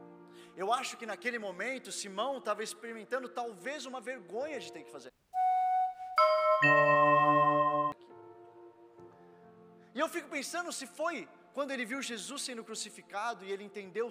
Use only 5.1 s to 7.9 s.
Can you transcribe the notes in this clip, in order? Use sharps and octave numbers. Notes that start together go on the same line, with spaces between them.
F#5
D#5 C6 E6
D3 A#6 E7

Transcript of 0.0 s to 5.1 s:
Eu acho que naquele momento Simão estava experimentando talvez uma vergonha de ter que fazer